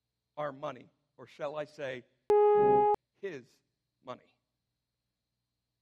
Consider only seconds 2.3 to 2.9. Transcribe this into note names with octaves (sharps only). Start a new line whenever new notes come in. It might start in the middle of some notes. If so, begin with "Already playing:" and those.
Already playing: G#4
D2 C3 G3